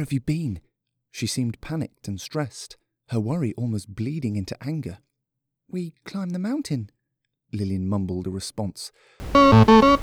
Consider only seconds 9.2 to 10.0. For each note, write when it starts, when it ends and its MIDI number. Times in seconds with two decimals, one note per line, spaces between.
9.35 9.51 61
9.52 9.63 45
9.68 9.80 57
9.82 9.95 61